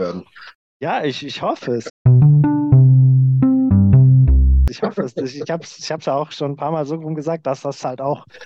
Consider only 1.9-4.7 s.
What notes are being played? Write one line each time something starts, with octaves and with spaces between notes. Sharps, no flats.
B2
D3
D4
C3
C4
G2
C3
C2